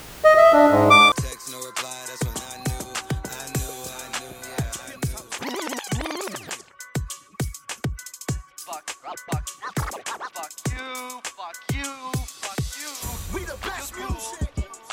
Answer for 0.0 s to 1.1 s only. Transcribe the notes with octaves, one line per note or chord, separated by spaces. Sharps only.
D#5
E5
D4
G#2
D6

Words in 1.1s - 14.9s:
Fuck, you, fuck you, fuck you. We the best music.